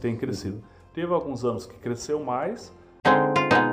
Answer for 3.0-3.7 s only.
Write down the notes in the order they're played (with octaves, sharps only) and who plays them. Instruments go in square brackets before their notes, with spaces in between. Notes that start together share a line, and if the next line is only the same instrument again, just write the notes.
[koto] D3 G#3 C4 D#4
F4
B2 G#3 B3 D#4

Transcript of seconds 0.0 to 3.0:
tem crescido. Uhum. Teve alguns anos que cresceu mais.